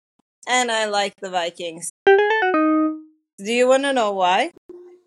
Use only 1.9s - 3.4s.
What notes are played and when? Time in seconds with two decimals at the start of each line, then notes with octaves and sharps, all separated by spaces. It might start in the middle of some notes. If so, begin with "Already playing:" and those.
2.07 G4
2.19 G#4
2.30 A4
2.42 F#4
2.54 D#4